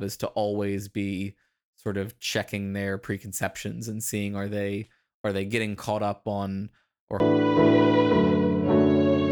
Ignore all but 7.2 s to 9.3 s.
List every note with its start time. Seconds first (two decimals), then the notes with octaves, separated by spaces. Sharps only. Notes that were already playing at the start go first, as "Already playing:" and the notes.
Already playing: A2 E3 A3 D4 F#4 B4
7.57 A2 E3 A3 D4 F#4
8.11 F#2 D3 F#3 A3
8.66 F#2 D3 F#3 A3 C#5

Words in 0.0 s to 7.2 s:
is to always be sort of checking their preconceptions and seeing are they are they getting caught up on or